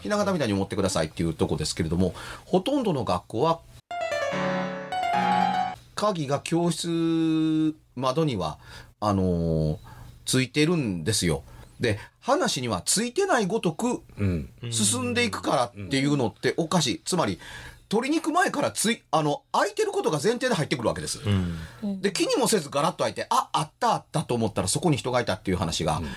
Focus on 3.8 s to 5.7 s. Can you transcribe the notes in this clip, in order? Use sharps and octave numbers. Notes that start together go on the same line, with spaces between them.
F5
E5
D5
C#5
F2 D3 F#3
F#5
F5
C2 B2 F#3 G#5
G5
F#5
G5
F#5